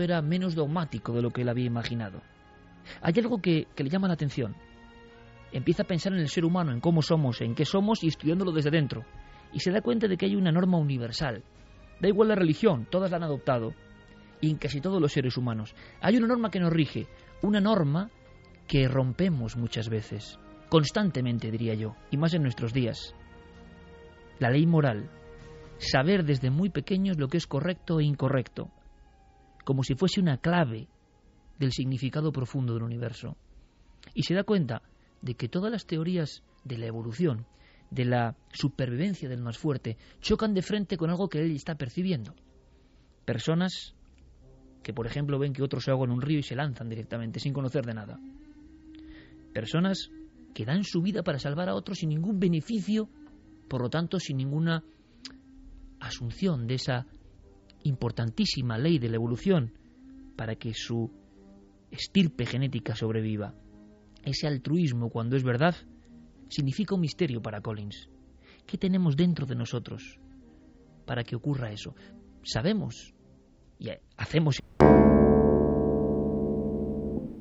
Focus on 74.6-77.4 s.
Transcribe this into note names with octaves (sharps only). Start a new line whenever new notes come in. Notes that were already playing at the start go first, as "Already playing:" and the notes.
G#1 D2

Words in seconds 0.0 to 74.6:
era menos dogmático de lo que él había imaginado. Hay algo que, que le llama la atención. Empieza a pensar en el ser humano, en cómo somos, en qué somos y estudiándolo desde dentro. Y se da cuenta de que hay una norma universal. Da igual la religión, todas la han adoptado, y en casi todos los seres humanos. Hay una norma que nos rige, una norma que rompemos muchas veces, constantemente diría yo, y más en nuestros días. La ley moral, saber desde muy pequeños lo que es correcto e incorrecto, como si fuese una clave del significado profundo del universo. Y se da cuenta de que todas las teorías de la evolución, de la supervivencia del más fuerte, chocan de frente con algo que él está percibiendo. Personas que por ejemplo ven que otros se ahogan en un río y se lanzan directamente sin conocer de nada. Personas que dan su vida para salvar a otros sin ningún beneficio, por lo tanto sin ninguna asunción de esa importantísima ley de la evolución para que su estirpe genética sobreviva. ese altruismo cuando es verdad, significa un misterio para Collins. ¿Qué tenemos dentro de nosotros para que ocurra eso? Sabemos y hacemos